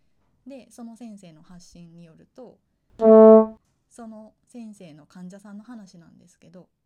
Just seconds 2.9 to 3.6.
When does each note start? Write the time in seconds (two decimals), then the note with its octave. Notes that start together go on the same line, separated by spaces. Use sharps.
3.01 A3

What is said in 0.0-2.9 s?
でその先生の発信によると